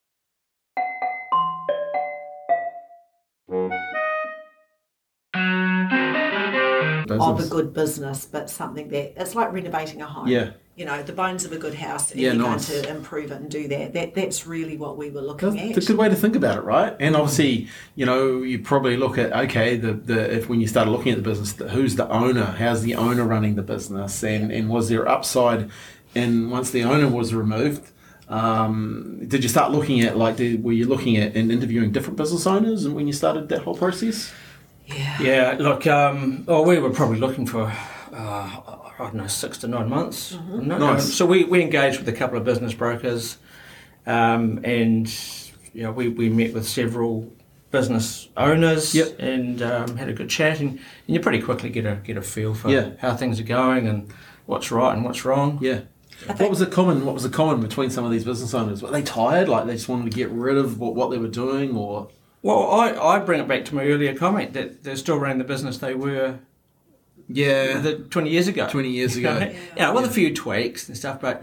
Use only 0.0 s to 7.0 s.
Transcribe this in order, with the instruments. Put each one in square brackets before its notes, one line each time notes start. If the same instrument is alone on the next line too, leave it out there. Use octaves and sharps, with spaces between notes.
[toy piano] F#5
F#5
C6
D5
F#5
F5
[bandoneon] F#2
F#5
D#5
[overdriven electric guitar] F#3
C4 F#4
D4 D#5
G3 G#3
C4 G4
D#3